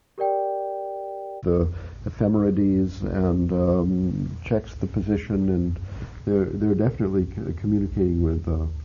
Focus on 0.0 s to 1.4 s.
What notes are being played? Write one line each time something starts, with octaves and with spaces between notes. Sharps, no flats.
G4 A#4 D5 G5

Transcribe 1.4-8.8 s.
the ephemerides and um, checks the position, and they're they're definitely c- communicating with uh,